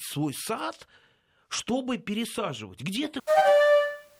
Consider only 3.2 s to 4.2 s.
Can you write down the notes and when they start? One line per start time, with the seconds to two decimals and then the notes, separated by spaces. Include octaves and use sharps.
3.28 D#5
3.36 G5
3.44 D5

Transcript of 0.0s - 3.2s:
свой сад, чтобы пересаживать. Где ты,